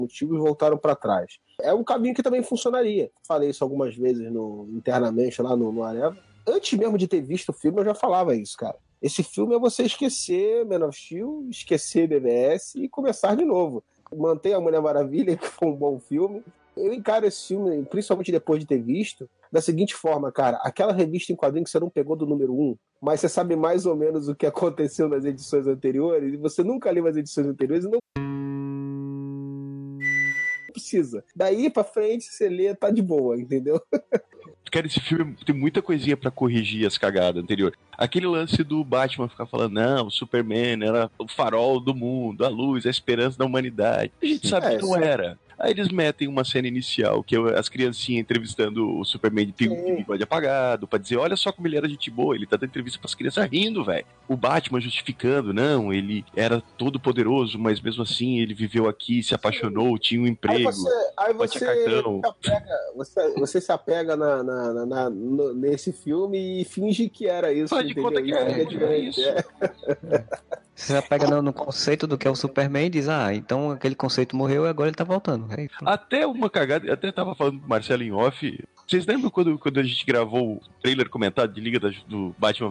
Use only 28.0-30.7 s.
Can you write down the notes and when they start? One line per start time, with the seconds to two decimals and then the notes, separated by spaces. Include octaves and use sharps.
28.16 C#3
30.02 B6